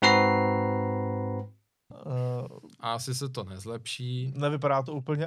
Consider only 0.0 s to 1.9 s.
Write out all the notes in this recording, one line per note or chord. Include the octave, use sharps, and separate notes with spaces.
G#2 C4 F#4 B4 A#5 C7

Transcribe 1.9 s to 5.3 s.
Uh, a asi se to nezlepší. Nevypadá to úplně,